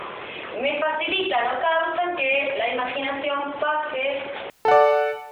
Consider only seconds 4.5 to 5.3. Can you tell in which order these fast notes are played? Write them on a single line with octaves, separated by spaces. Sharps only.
A4 F#5 D5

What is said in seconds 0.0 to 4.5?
me facilita, no causan que la imaginación pase,